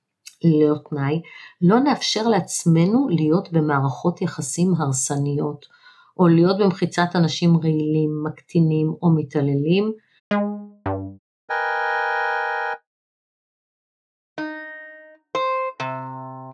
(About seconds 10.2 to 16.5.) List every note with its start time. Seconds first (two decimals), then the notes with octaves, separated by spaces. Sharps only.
10.31 G#3
10.86 G2
11.50 A#4 B4 D#5 G5 G#5
14.38 D#4
15.35 C5
15.80 C3